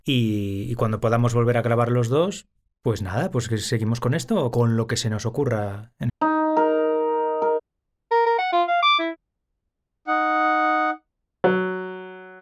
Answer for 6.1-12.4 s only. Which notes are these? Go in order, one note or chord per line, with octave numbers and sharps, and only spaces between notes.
D#4
A#4
A#4
A#4
A#4
F#5
F4
F5
D6
E4
D#4 F#5
F#3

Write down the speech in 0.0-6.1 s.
y, y cuando podamos volver a grabar los dos, pues nada, pues que seguimos con esto o con lo que se nos ocurra en